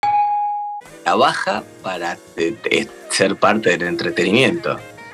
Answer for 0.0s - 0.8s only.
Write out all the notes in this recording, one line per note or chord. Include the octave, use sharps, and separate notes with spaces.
G#5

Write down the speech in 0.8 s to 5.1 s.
que trabaja para ser parte del entretenimiento.